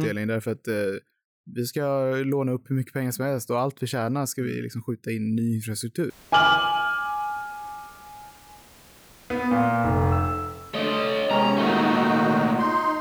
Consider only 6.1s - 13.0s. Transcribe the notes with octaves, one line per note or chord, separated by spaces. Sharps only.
G#5 D6 F6 F#7
B3
A#2
F1
E6
A3 D4 C#5 D#5
C3 G#3 B3 C#4 G4 A#5
A#2 D#3 A3 D#4 F#4
D#4 C6